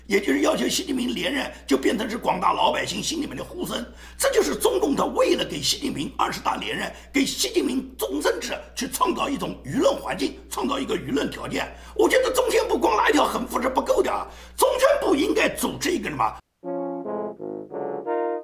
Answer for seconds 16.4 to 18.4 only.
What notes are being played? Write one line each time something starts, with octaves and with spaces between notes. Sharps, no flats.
F3 C#4
F2 A2 C3 G#3
G#1
C#2 D3 F#3 G#3
D#4 F4 A#4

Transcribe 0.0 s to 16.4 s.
也就是要求习近平连任，就变成是广大老百姓心里面的呼声。这就是中共他为了给习近平二十大连任，给习近平终身制去创造一种舆论环境，创造一个舆论条件。我觉得中宣部光拉一条横幅是不够的啊，中宣部应该组织一个什么？